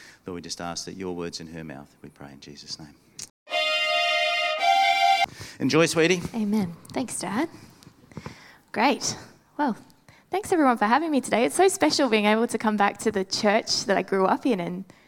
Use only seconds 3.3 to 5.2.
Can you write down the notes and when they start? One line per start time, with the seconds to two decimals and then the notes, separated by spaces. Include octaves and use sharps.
3.51 D#5 F5
4.59 F5 G5